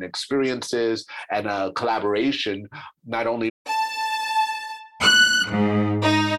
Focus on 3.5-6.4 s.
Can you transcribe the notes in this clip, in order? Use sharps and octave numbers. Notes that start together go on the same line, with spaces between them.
A5
F#6
G#2
D#4